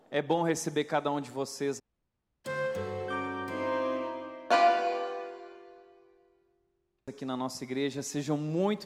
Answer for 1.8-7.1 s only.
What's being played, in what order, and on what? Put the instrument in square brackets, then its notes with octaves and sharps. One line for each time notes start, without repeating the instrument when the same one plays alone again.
[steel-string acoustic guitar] D2 [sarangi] C5
[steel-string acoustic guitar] G2 [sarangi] F#4 [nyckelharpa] A4
[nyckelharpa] C#4 [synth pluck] A#5 D6 G6
[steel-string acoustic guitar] C4 [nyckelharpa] D#4 C5 [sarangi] E4
[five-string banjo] F4 G4 B4 F5 F#5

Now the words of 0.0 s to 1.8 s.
é bom receber cada um de vocês